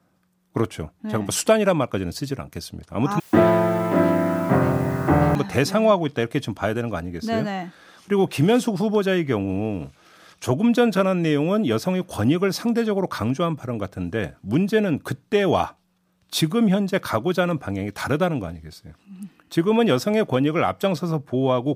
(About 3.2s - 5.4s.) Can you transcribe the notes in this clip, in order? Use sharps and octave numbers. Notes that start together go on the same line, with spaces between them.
A2 F3 A3 E4
G2 F3 C4 E4
G1 F2 C3
E1 E2 D3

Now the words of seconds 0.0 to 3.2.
그렇죠. 네. 제가 뭐 수단이란 말까지는 쓰질 않겠습니다. 아무튼